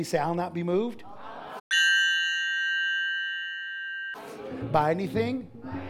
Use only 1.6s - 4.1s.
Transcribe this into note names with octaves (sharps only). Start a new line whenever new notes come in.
G6 A6 A#6 F7 F#7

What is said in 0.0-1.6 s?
Say, I'll not be moved